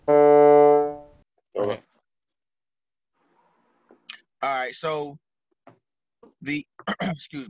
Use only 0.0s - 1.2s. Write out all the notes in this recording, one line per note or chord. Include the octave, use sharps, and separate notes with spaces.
D3